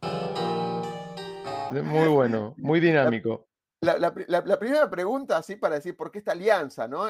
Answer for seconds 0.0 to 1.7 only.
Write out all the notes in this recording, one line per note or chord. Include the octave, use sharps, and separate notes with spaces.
C#2 D3 E3 F3 G3
A#1 A#2 D#3 G4 A#5 B5
D5
G4 A#5
A2 C#3 D#4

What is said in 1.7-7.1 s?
Muy bueno, muy dinámico. La, primera pregunta, así para decir por qué esta alianza, ¿no?